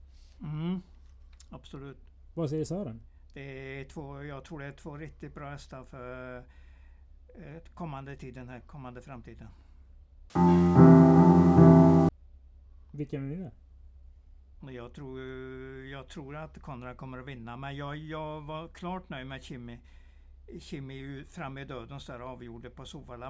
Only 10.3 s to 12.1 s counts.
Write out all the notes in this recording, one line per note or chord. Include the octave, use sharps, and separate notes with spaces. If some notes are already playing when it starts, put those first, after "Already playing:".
F2
C3 E3
F2
C3 E3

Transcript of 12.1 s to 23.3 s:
Vilken vinner? Jag tror, jag tror att Konrad kommer att vinna, men jag, jag var klart nöjd med Chimmy. Chimmy fram i döden där avgjorde på Sovalla.